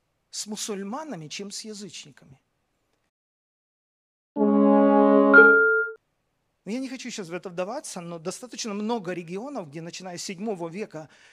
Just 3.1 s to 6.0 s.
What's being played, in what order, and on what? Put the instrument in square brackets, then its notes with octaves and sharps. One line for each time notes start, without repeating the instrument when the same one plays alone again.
[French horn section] G#3 C#4
[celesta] A4 F6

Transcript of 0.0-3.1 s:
с мусульманами, чем с язычниками.